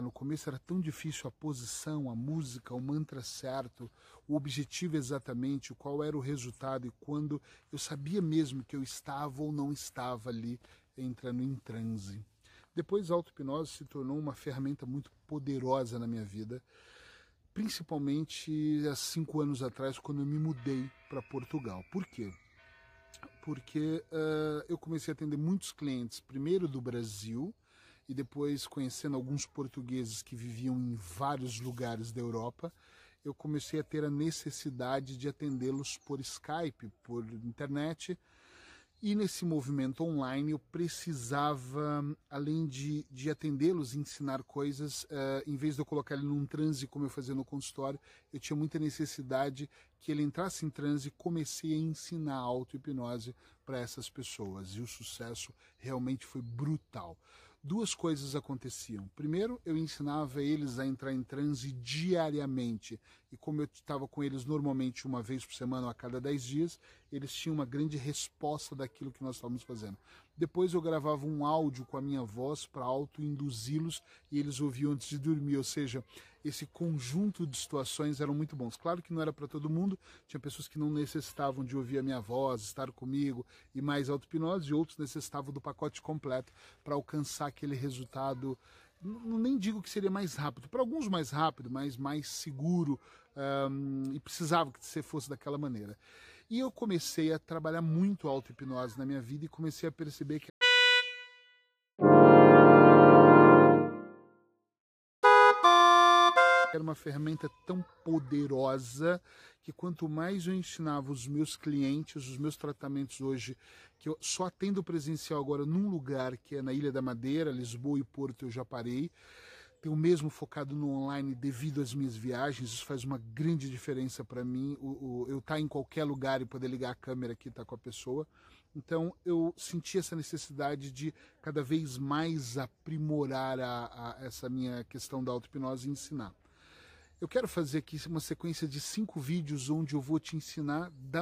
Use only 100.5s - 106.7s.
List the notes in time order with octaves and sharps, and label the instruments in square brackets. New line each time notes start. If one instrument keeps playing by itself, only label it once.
[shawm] B4
[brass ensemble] G#2 D3 F3 G3 A#3 F4
[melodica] G#4 B4
F4 D6
C5 F5